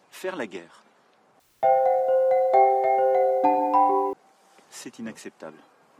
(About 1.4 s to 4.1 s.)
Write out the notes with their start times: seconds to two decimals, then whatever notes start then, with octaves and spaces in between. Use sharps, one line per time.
1.63 C5 E5 G5
1.86 F#5
2.08 C5
2.31 F#5
2.53 G4 E5 G5
2.84 E5 G5
2.98 C5
3.15 F#5
3.44 D4 F#5 A5
3.74 G5 B5
3.89 G4